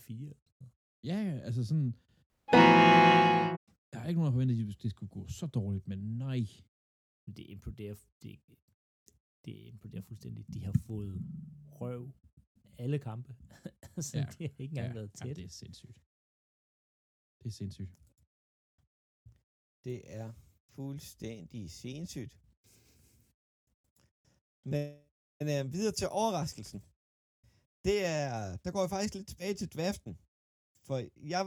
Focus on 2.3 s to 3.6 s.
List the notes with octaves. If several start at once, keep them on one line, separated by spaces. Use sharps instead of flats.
A2 E3 F3 B3 F#4 G#5 A#5 D#7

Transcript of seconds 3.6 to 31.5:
jeg har ikke nogen, der forventede, at det skulle gå så dårligt, men nej. Men det imploderer, det, det imploderer fuldstændig. De har fået røv alle kampe. så Ja. ja. det har ikke engang ja, været ja, tæt. det er sindssygt. Det er sindssygt. Det er fuldstændig sindssygt. Men øh, videre til overraskelsen. Det er, der går jeg faktisk lidt tilbage til draften. For jeg